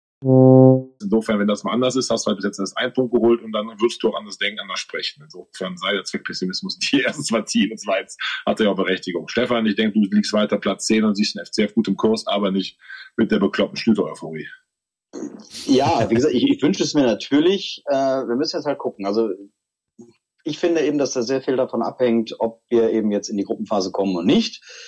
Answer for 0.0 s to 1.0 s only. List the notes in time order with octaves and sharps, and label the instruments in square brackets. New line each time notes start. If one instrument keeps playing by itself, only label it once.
[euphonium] C3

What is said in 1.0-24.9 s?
Insofern, wenn das mal anders ist, hast du halt bis jetzt erst einen Punkt geholt und dann wirst du auch anders denken, anders sprechen. Insofern sei der Zweckpessimismus die erste Partie. Und zweitens hat er ja auch Berechtigung. Stefan, ich denke, du liegst weiter Platz 10 und siehst den FC auf gutem Kurs, aber nicht mit der bekloppten Schlüter-Euphorie. Ja, wie gesagt, ich, ich wünsche es mir natürlich. Äh, wir müssen jetzt halt gucken. Also ich finde eben, dass da sehr viel davon abhängt, ob wir eben jetzt in die Gruppenphase kommen und nicht.